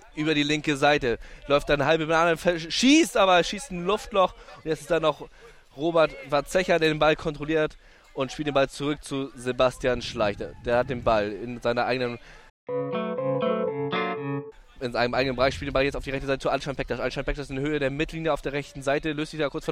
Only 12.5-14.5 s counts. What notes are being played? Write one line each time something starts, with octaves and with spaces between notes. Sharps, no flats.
C#3 B4
F#3 A3
C#3 C5
B4
F#3 A3
A4
C#3 A4
F#3 A#3 D4 F4
C#3